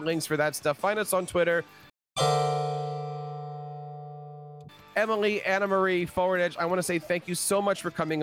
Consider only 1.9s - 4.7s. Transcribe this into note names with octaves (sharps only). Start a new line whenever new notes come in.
D3 A#4 C5 E5 G5 D6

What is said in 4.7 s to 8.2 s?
Emily, Anna Marie, Forward Edge, I want to say thank you so much for coming